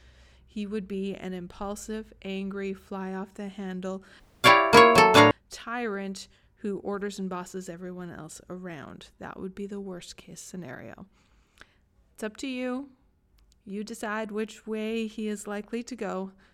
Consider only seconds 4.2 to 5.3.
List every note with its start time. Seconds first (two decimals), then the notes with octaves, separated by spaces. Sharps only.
4.44 E4 G4 C#5 D5 F5
4.73 A#3 E4 F4 C#5
4.95 F#3 A4
5.14 A2 D4 B4 C#5 F5 A#5